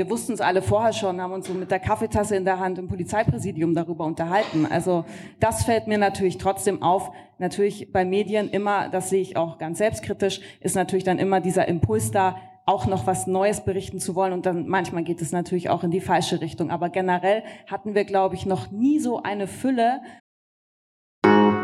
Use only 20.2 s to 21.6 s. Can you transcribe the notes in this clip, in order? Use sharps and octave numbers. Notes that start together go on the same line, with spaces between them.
G#2 F#4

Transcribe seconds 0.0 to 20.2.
Wir wussten es alle vorher schon, haben uns so mit der Kaffeetasse in der Hand im Polizeipräsidium darüber unterhalten. Also das fällt mir natürlich trotzdem auf. Natürlich bei Medien immer, das sehe ich auch ganz selbstkritisch, ist natürlich dann immer dieser Impuls da, auch noch was Neues berichten zu wollen. Und dann manchmal geht es natürlich auch in die falsche Richtung. Aber generell hatten wir, glaube ich, noch nie so eine Fülle